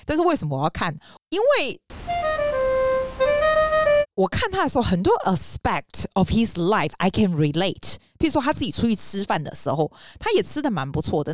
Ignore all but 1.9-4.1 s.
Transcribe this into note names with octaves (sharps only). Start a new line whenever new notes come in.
F5
D#5
D5
C5
C5
D5
D#5
D#5
D#5
D5